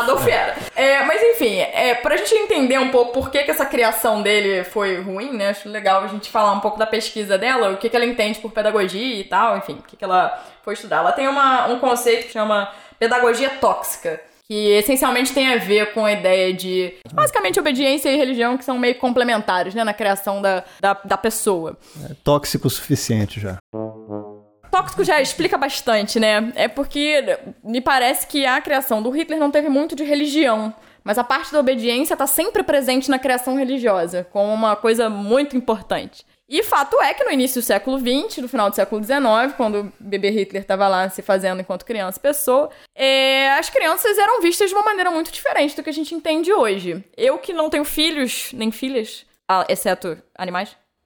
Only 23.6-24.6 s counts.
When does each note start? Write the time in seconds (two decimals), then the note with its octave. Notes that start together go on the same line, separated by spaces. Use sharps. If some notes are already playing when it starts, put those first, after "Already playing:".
23.73 A2
24.09 G#2